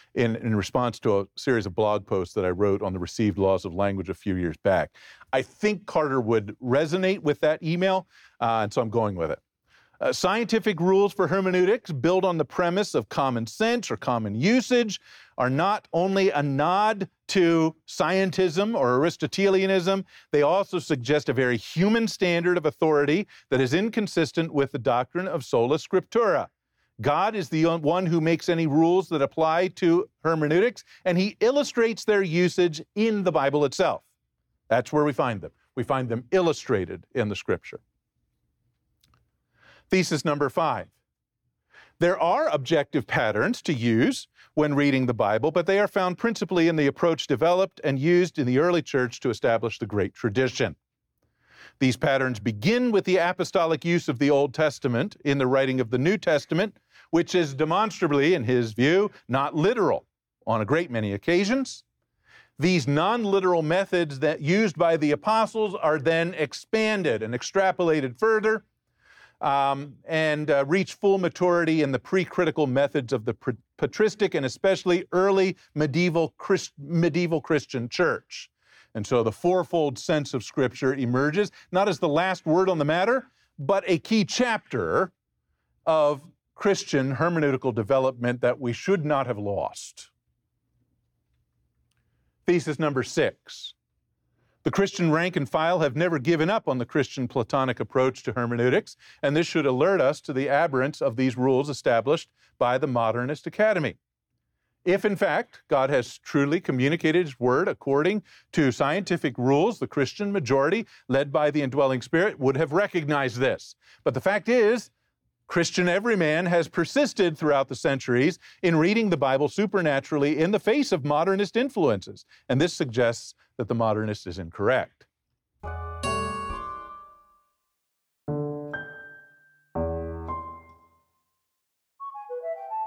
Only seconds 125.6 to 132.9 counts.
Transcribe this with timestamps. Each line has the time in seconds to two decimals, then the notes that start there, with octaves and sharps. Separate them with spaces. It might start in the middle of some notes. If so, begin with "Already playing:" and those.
125.63 E2 G#3 D5 F#5
126.04 B2 G3 A3 C#5
126.50 E4 C6 D6
128.28 D3
128.74 G6
129.75 E2
130.28 C6
132.00 C#6
132.14 G#5
132.29 B4
132.42 E5
132.56 G5
132.70 A5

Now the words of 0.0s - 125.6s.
in, in response to a series of blog posts that I wrote on the received laws of language a few years back. I think Carter would resonate with that email, uh, and so I'm going with it. Uh, scientific rules for hermeneutics built on the premise of common sense or common usage are not only a nod to scientism or Aristotelianism, they also suggest a very human standard of authority that is inconsistent with the doctrine of sola scriptura. God is the one who makes any rules that apply to hermeneutics, and he illustrates their usage in the Bible itself. That's where we find them. We find them illustrated in the scripture. Thesis number five. There are objective patterns to use when reading the Bible, but they are found principally in the approach developed and used in the early church to establish the great tradition. These patterns begin with the apostolic use of the Old Testament in the writing of the New Testament, which is demonstrably, in his view, not literal on a great many occasions. These non literal methods that used by the apostles are then expanded and extrapolated further um, and uh, reach full maturity in the pre-critical methods of the patristic and especially early medieval, Christ- medieval Christian church. And so the fourfold sense of Scripture emerges, not as the last word on the matter, but a key chapter of Christian hermeneutical development that we should not have lost. Thesis number six the Christian rank and file have never given up on the Christian Platonic approach to hermeneutics, and this should alert us to the aberrance of these rules established by the modernist academy. If, in fact, God has truly communicated His word according to scientific rules, the Christian majority, led by the indwelling Spirit, would have recognized this. But the fact is, Christian everyman has persisted throughout the centuries in reading the Bible supernaturally in the face of modernist influences, and this suggests that the modernist is incorrect.